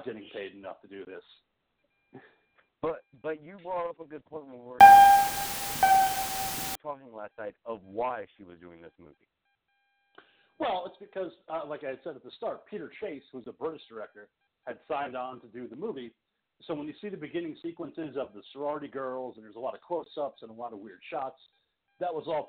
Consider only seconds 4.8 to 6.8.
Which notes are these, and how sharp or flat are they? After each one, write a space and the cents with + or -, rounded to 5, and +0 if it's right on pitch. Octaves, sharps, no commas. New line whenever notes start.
G5 +30
G5 -25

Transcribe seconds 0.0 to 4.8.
getting paid enough to do this. But but you brought up a good point when we were